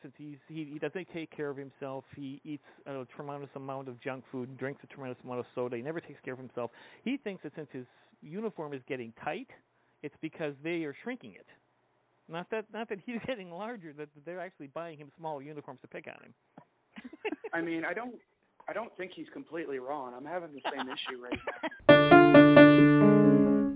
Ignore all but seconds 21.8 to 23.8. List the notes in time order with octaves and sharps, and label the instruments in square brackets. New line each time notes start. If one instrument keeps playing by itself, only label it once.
[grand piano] D3 [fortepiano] D4
[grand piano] D3 [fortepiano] F4
[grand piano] D3 [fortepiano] D4
[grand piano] D3 [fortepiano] D4
[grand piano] D3
G#3
C#4
C#4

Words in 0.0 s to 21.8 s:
since he's he, he doesn't take care of himself, he eats a tremendous amount of junk food, drinks a tremendous amount of soda, he never takes care of himself. He thinks that since his uniform is getting tight, it's because they are shrinking it. Not that not that he's getting larger, that they're actually buying him small uniforms to pick on him. I mean, I don't, I don't think he's completely wrong. I'm having the same issue right now.